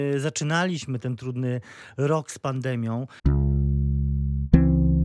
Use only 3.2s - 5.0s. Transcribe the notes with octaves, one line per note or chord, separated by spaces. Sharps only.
C#2
C#2 E3 C4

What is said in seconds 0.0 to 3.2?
zaczynaliśmy ten trudny rok z pandemią,